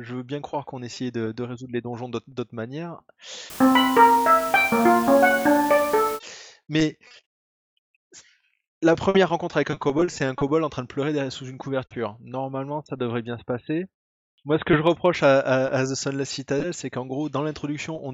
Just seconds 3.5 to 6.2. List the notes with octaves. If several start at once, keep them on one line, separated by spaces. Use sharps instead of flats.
C4
B5
A#4
E5
G5
A#3
F4
C#4
F#5
D4
D5
A4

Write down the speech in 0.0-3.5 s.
je veux bien croire qu'on essayait de, de résoudre les donjons d'autres manières,